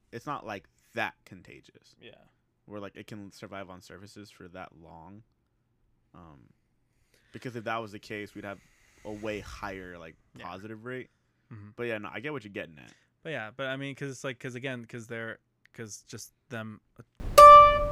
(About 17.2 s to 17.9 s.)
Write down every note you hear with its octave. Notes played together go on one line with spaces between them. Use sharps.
D5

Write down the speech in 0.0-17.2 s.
it's not like that contagious yeah where like it can survive on surfaces for that long. Um, because if that was the case, we'd have a way higher like Yeah. positive rate. Mhm. But yeah, no, I get what you're getting at. But yeah, but I mean, because it's like, because again, because they're, because just them,